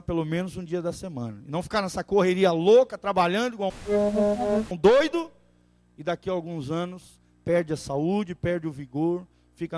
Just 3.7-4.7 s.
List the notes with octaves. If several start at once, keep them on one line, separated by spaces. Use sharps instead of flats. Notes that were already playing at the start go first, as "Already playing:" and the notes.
G#3 G#4
G#3 A3
G#3 B3
A3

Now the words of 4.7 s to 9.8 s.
um doido, e daqui a alguns anos perde a saúde, perde o vigor, fica